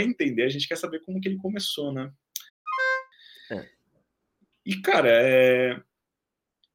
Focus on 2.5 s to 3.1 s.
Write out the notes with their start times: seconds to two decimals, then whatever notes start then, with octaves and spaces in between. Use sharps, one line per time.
2.67 D#6
2.72 C6
2.78 C5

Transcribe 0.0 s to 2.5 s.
entender, a gente quer saber como que ele começou, né?